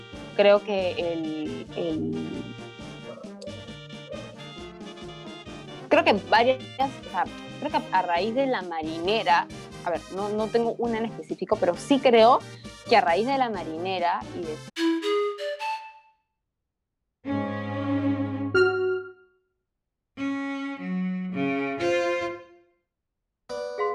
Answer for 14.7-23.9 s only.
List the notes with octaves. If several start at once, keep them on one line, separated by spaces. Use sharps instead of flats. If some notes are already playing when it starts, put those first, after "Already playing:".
E4
G#4
D5
A5
G#2 C#4
F#4 F6
C#4
F#3
C#3
F4 C5
B3 D5
G#4 F5 C6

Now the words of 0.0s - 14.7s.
Creo que el, el- creo que varias, o sea, creo que a raíz de la marinera, a ver, no, no tengo una en específico, pero sí creo que a raíz de la marinera y de